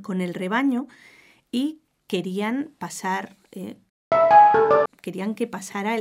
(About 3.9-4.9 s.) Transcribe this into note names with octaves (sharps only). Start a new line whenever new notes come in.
E5
G#5
A4
D5